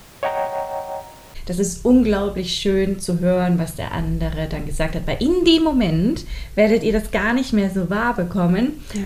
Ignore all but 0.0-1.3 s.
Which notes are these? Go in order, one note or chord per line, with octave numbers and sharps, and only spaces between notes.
C#5 D#5 F#5 G5 A#5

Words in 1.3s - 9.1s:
Das ist unglaublich schön zu hören, was der andere dann gesagt hat. Weil in dem Moment werdet ihr das gar nicht mehr so wahr bekommen ja.